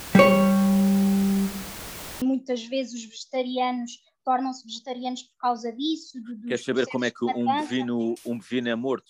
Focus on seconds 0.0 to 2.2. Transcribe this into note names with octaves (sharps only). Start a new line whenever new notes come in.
G3 C#5